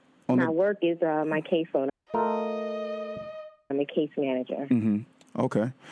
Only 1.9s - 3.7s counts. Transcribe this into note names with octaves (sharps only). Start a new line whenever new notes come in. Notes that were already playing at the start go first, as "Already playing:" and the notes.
A3 F4 A#4 D#5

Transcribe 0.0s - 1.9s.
on my the- work is uh, my caseload.